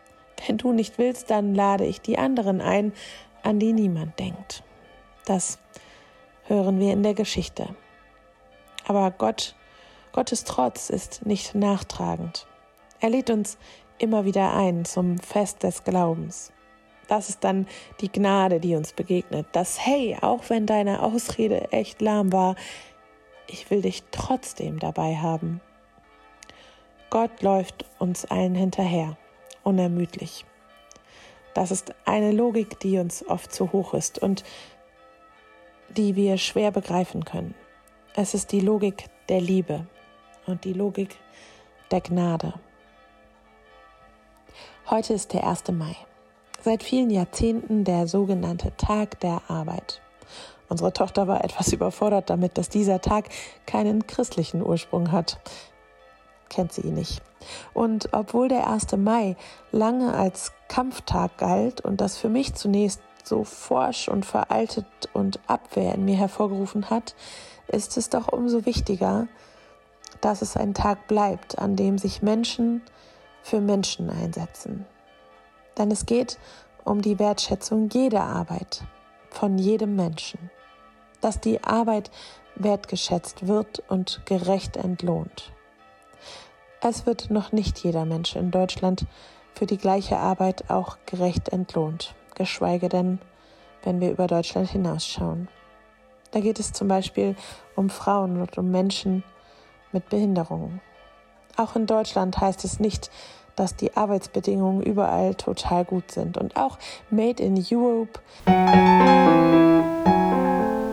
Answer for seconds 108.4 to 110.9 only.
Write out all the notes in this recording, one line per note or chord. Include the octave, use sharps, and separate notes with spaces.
F#3 F#5
G#5
F#3
A5
C4
G#5
E3
E4
E4
F#3 G#5
C4
G#5
A3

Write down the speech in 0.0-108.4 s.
Wenn du nicht willst, dann lade ich die anderen ein, an die niemand denkt. Das hören wir in der Geschichte. Aber Gott, Gottes Trotz ist nicht nachtragend. Er lädt uns immer wieder ein zum Fest des Glaubens. Das ist dann die Gnade, die uns begegnet. Das Hey, auch wenn deine Ausrede echt lahm war, ich will dich trotzdem dabei haben. Gott läuft uns allen hinterher, unermüdlich. Das ist eine Logik, die uns oft zu hoch ist und die wir schwer begreifen können. Es ist die Logik der Liebe und die Logik der Gnade. Heute ist der 1. Mai. Seit vielen Jahrzehnten der sogenannte Tag der Arbeit. Unsere Tochter war etwas überfordert damit, dass dieser Tag keinen christlichen Ursprung hat. Kennt sie ihn nicht. Und obwohl der 1. Mai lange als Kampftag galt und das für mich zunächst so forsch und veraltet und Abwehr in mir hervorgerufen hat, ist es doch umso wichtiger, dass es ein Tag bleibt, an dem sich Menschen für Menschen einsetzen. Denn es geht um die Wertschätzung jeder Arbeit, von jedem Menschen, dass die Arbeit wertgeschätzt wird und gerecht entlohnt. Es wird noch nicht jeder Mensch in Deutschland für die gleiche Arbeit auch gerecht entlohnt, geschweige denn, wenn wir über Deutschland hinausschauen. Da geht es zum Beispiel um Frauen und um Menschen mit Behinderungen. Auch in Deutschland heißt es nicht, dass die Arbeitsbedingungen überall total gut sind. Und auch Made in Europe